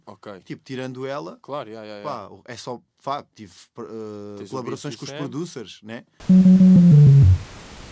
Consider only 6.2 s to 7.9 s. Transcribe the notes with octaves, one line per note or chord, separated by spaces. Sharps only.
F#3
F#3
F#3
F3
D3
C#3
F#2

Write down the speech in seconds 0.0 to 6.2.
Ok. Tipo, tirando ela, Claro, yeah, yeah, yeah. pá, é só, pá, tive uh, colaborações com os producers, né?